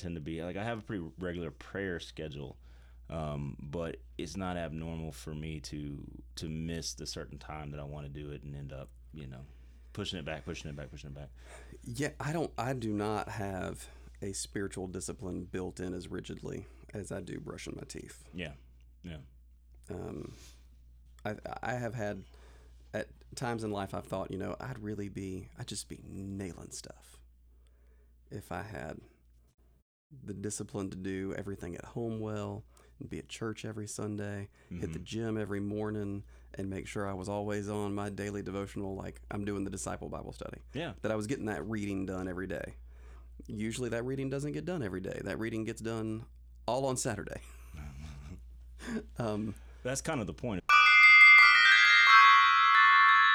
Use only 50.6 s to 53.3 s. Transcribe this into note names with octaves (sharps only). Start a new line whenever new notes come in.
D6 D#6 F#6 D7
C7
C7
C7
D6 F6 B6
A#6
G6
G#6
B6
A#6
C#6 E6 G6
D6 F#6 A6
G#6
G#6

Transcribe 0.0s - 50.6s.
tend to be like I have a pretty regular prayer schedule. Um, but it's not abnormal for me to to miss the certain time that I want to do it and end up, you know, pushing it back, pushing it back, pushing it back. Yeah, I don't. I do not have a spiritual discipline built in as rigidly as I do brushing my teeth. Yeah, yeah, Um, I I have had at times in life I've thought, you know, I'd really be, I'd just be nailing stuff if I had the discipline to do everything at home well, and be at church every Sunday, hit the gym every morning, and make sure I was always on my daily devotional, like I'm doing the disciple Bible study. yeah. That I was getting that reading done every day. Usually that reading doesn't get done every day. That reading gets done all on Saturday. um, That's kind of the point